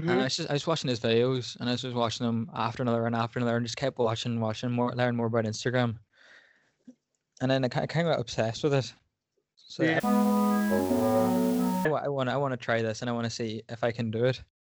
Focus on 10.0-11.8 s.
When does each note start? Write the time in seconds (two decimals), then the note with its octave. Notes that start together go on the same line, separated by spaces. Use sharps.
10.03 G#3 B3
10.25 B3
10.47 E4
10.68 F#2
10.79 C#4
10.89 A2 B3
11.12 F#3
11.33 A2
11.54 F#3